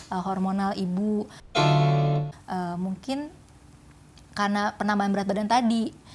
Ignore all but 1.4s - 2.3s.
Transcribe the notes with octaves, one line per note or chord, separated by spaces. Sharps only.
B1 D3 F4 A4 E5 F5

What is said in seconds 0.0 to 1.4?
uh, hormonal ibu.